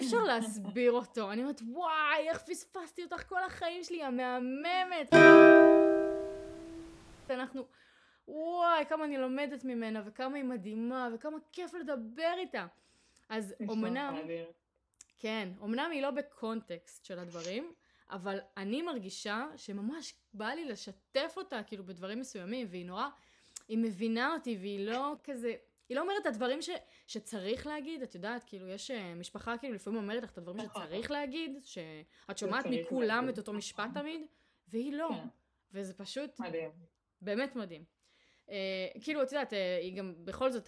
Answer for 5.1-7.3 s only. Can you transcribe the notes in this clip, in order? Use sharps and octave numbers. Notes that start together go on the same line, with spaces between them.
E4 G4 D#5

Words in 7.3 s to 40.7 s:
אנחנו... וואי, כמה אני לומדת ממנה, וכמה היא מדהימה, וכמה כיף לדבר איתה. אז אמנם... כן, אמנם היא לא בקונטקסט של הדברים, אבל אני מרגישה שממש בא לי לשתף אותה כאילו בדברים מסוימים, והיא נורא, היא מבינה אותי והיא לא כזה, היא לא אומרת את הדברים ש, שצריך להגיד, את יודעת, כאילו יש אה, משפחה כאילו לפעמים אומרת לך את הדברים נכון. שצריך להגיד, שאת שומעת מכולם את אותו משפט תמיד, והיא לא. כן. וזה פשוט... מדהים. באמת מדהים. אה, כאילו, את יודעת, אה, היא גם בכל זאת